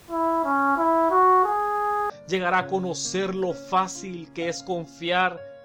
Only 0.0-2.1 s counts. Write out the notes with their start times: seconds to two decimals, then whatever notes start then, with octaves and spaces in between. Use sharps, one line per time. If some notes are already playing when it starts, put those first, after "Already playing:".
0.11 E4
0.45 C#4
0.78 E4
1.11 F#4
1.45 G#4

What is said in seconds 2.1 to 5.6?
llegará a conocer lo fácil que es confiar